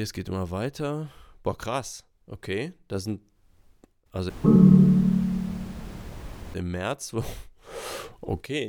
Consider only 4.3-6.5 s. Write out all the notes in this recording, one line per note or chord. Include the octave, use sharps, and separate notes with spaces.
D3 F#3 G3 A3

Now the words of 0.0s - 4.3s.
es geht immer weiter. Boah, krass. Okay, da sind, also